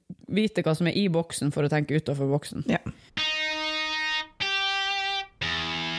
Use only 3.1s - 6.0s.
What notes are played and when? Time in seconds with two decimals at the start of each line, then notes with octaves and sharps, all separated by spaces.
3.18 D#4
4.42 G4
5.42 E2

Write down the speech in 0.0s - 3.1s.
vite hva som er i boksen for å tenke utafor boksen. Ja.